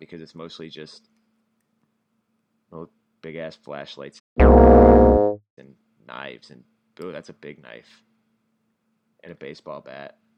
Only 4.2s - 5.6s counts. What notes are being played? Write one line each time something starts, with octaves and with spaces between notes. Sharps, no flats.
C2 G#2 B2 A#3